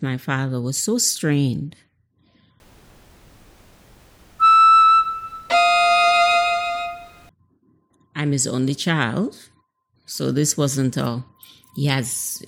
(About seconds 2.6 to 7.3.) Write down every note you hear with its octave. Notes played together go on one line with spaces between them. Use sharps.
E6
F5 D#6